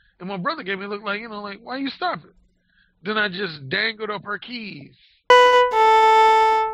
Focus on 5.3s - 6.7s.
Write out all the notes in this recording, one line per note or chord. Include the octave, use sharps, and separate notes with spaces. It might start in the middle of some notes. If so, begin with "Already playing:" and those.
Already playing: B4
A4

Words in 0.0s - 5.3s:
And my brother gave me a look like, you know, like, why you stopping? Then I just dangled up her keys